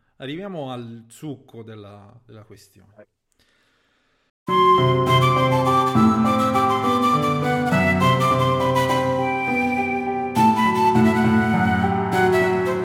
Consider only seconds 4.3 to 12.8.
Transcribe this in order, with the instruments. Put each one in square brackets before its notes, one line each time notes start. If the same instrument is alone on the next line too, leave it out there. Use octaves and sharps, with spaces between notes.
[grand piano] F#3 [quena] C6
[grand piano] C3
[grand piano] C3 [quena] C6
[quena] D6
[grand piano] C4 [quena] C6
[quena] A5
[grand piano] G4 [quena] D6
[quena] D6
[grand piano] A2 [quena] E6
[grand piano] C4 [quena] D6
[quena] E6
[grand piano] G4 [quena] D6
[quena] C6
[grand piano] B3 [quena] D6
[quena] D6
[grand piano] D3
[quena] D6
[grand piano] B3 [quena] F#5
[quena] F#5
[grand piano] F#2 [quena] E5
[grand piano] C3 [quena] C6
[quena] D6
[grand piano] C3
[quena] C6
[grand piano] C4 [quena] B5
[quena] B5
[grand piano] C4 [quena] B5
[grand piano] G4 [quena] G5
[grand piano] B3
G4
G4
[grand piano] A2 [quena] A5
[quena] B5
[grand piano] F#3
[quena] A5
[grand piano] A2 [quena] F#5
[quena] E5
F#5
[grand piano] A2
F#2
G4
[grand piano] F#3 [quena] F#5
[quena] E5
[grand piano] F#3
[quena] C5